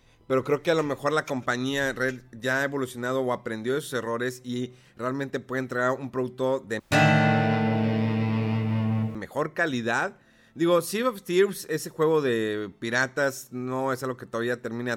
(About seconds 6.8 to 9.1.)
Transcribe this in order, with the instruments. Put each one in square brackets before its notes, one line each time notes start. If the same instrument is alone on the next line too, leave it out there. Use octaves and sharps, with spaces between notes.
[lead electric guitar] A2 [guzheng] D3 D#3 E5